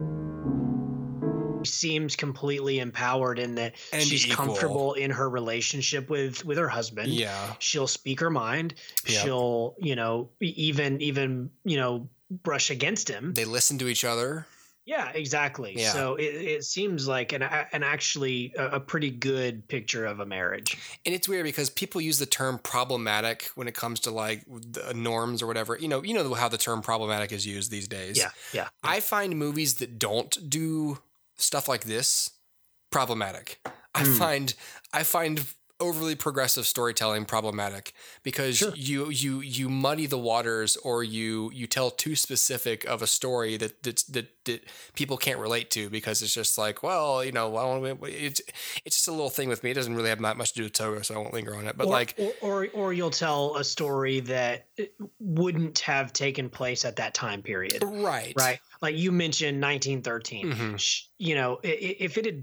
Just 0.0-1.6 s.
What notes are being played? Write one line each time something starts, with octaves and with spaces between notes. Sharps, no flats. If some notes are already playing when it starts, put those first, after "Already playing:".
Already playing: D#2 D#3 G#3 D#4
C#2 B2 G#3 B3
D#3 A3 E4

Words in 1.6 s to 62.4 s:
seems completely empowered in that And she's equal. comfortable in her relationship with with her husband. yeah she'll speak her mind. Yep. She'll, you know, even even you know brush against him. they listen to each other Yeah, exactly. Yeah. So it, it seems like an an actually a, a pretty good picture of a marriage. and it's weird because people use the term problematic when it comes to like the norms or whatever you know you know how the term problematic is used these days Yeah, yeah. I find movies that don't do stuff like this problematic. I Hmm. find I find overly progressive storytelling problematic because Sure. you you you muddy the waters or you you tell too specific of a story that that that, that people can't relate to because it's just like well you know I don't, it's it's just a little thing with me it doesn't really have that much to do with Togo so I won't linger on it but or, like or, or or you'll tell a story that wouldn't have taken place at that time period. right Right. Like you mentioned 1913. Mhm. You know, if it had